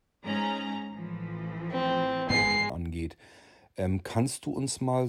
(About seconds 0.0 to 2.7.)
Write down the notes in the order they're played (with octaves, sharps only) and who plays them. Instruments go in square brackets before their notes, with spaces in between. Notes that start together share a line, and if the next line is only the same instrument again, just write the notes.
[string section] G#2 C#4 A#5
A1 E3 F3
[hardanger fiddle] C4
[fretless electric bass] G1 G#2 B3 [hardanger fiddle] G#3 [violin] C7